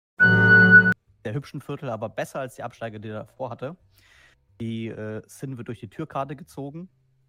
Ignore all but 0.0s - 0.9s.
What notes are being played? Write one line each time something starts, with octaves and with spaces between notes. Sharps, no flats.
A1 F#3 F#6